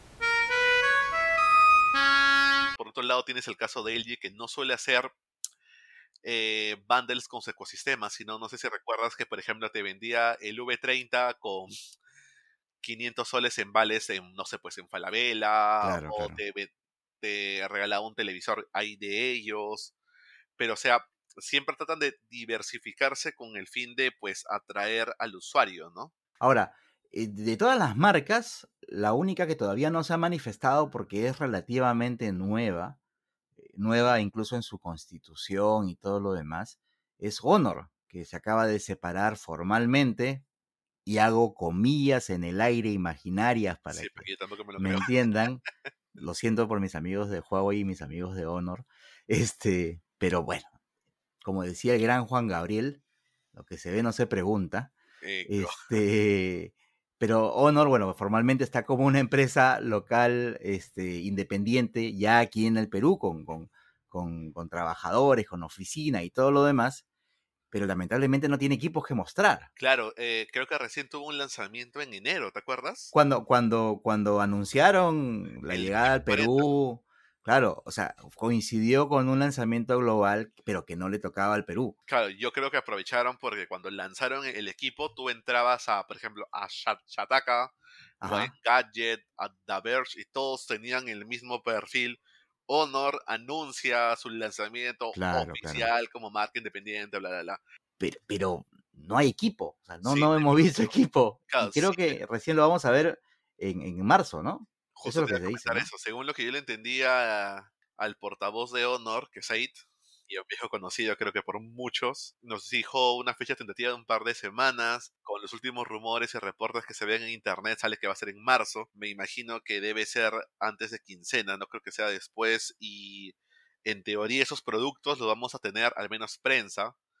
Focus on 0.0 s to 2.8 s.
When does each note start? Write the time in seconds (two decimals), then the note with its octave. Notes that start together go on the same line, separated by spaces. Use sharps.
0.21 A#4
0.50 B4
0.83 C#5
1.13 E5
1.38 D#6
1.95 C#4